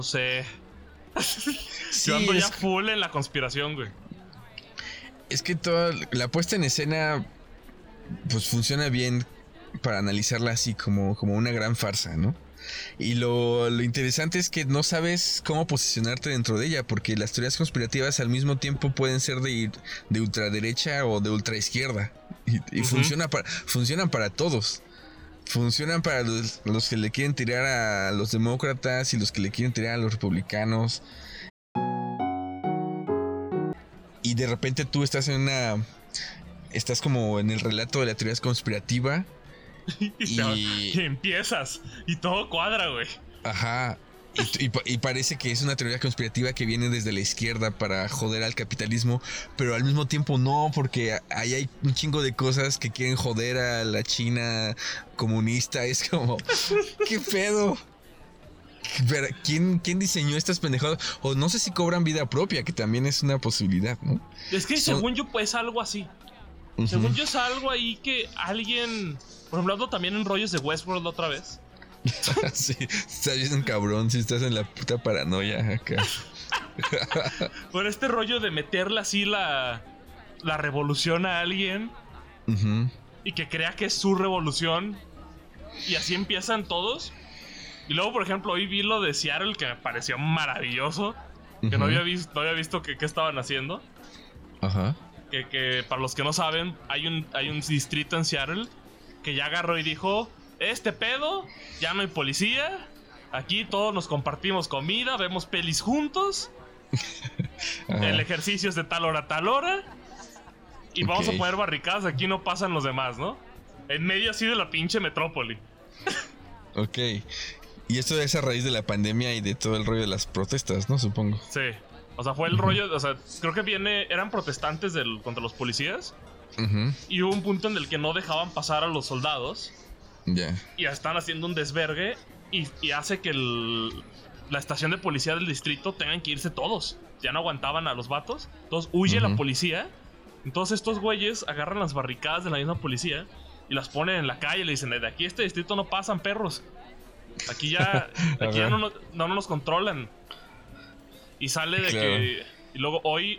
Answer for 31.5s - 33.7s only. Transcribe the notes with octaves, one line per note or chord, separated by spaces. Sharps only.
B2 F#3 G#5
F#2 F#5
D#3 F#3 F#5
F#2 G#4
D#3 F#3 F#4